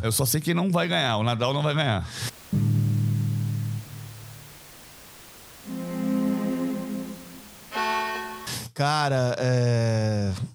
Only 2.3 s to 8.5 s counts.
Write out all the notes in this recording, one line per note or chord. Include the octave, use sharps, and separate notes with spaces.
A2 D3 G3
F3 G#3 C4
A3 F#4